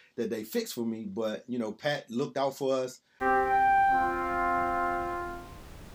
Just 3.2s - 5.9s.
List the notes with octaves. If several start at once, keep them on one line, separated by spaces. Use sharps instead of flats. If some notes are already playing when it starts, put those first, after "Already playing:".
Already playing: C4 G4
G5
C4 F4